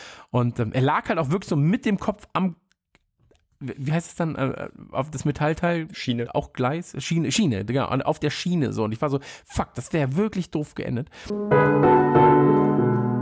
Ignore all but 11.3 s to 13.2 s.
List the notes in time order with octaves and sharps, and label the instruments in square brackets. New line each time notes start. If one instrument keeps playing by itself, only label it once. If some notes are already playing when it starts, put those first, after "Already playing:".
Already playing: [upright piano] G#3
D3 G#4 B4
B3 F#4 A4
D3 F#4 A4
G#3
B2